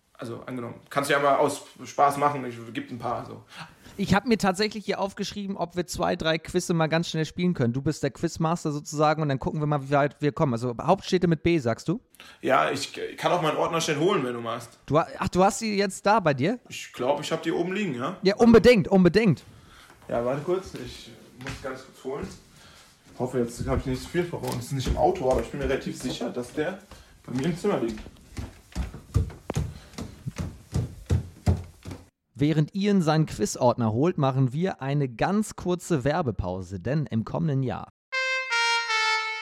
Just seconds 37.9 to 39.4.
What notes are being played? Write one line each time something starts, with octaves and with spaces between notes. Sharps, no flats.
C5
A#4
A4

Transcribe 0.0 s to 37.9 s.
Also angenommen. Kannst du ja mal aus Spaß machen, ich gibt ein paar. So. Ich habe mir tatsächlich hier aufgeschrieben, ob wir zwei, drei Quizze mal ganz schnell spielen können. Du bist der Quizmaster sozusagen und dann gucken wir mal, wie weit wir kommen. Also Hauptstädte mit B, sagst du? Ja, ich kann auch meinen Ordner schnell holen, wenn du magst. Du, ach, du hast sie jetzt da bei dir? Ich glaube, ich habe die oben liegen, ja? Ja, unbedingt, unbedingt. Ja, warte kurz, ich muss ganz kurz holen. Ich hoffe, jetzt habe ich nicht zu viel verhauen. Es ist nicht im Auto, aber ich bin mir relativ sicher, dass der bei mir im Zimmer liegt. Während Ian seinen Quizordner holt, machen wir eine ganz kurze Werbepause, denn im kommenden Jahr